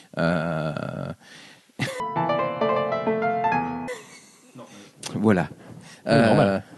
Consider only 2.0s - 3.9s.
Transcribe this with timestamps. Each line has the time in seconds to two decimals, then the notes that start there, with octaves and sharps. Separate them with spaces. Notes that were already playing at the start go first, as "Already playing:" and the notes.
Already playing: A3 B5
2.16 E3 A5
2.29 D5
2.39 C5
2.61 A3 D5
2.69 C5
2.76 D5
2.92 E5
3.06 A3
3.22 F5
3.44 A5
3.52 E2 G#5